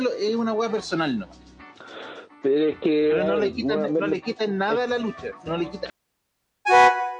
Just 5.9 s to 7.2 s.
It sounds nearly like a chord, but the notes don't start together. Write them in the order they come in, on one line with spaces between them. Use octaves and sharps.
G#5 F#4 B4